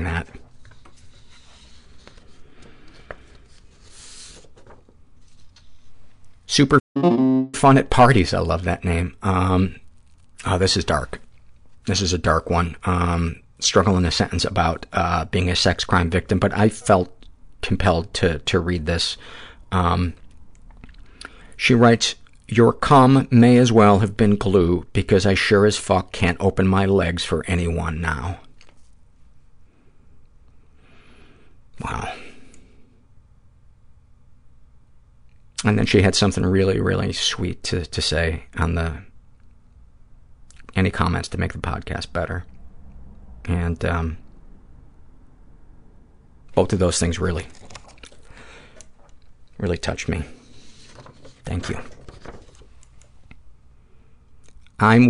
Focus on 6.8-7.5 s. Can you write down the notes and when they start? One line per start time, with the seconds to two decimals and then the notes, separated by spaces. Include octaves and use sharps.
6.96 C#3
7.03 F3
7.10 A#2
7.17 C3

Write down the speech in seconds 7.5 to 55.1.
fun at parties. I love that name. Um, oh, this is dark. This is a dark one. Um, struggle in a sentence about uh, being a sex crime victim, but I felt compelled to to read this. Um, she writes, Your cum may as well have been glue because I sure as fuck can't open my legs for anyone now. Wow. And then she had something really, really sweet to, to say on the any comments to make the podcast better. And um, both of those things really, really touched me. Thank you. I'm